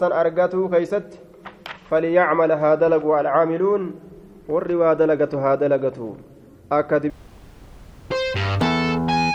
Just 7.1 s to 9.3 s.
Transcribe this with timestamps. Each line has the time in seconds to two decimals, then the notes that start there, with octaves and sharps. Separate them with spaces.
8.12 C5
8.35 G2
8.61 E2 A4
9.09 G#5